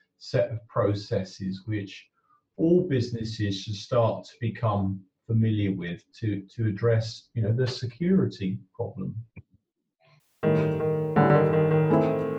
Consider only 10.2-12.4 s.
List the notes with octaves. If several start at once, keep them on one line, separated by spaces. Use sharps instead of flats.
A1 G2 D#3 E3 A3
D#3
A1 G2 D3 E3 A3
D3
D#3
D#3
D#3
A2 E3 A3 C4 E4